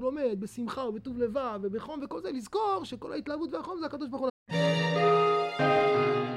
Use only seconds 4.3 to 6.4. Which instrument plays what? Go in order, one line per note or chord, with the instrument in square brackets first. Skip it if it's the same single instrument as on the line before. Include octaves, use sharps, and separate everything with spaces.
[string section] C#3 D5 A#5 [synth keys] E3 A#4 B4
[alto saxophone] G#4 [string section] F5
[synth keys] D3 D#4 [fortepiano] C4 D#5 G5 [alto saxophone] G#4
[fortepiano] B2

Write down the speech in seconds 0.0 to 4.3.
לומד בשמחה ובטוב לבב ובחום וכל זה, לזכור שכל ההתלהבות והחום זה הקדוש ברוך הוא